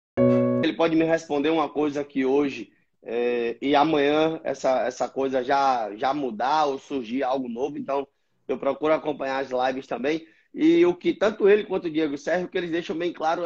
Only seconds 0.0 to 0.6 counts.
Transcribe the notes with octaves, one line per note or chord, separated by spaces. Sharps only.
B2 C#5